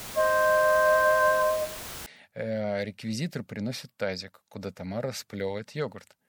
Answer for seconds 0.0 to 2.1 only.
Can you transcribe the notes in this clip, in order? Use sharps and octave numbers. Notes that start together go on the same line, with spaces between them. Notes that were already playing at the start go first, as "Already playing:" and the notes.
C5 D#5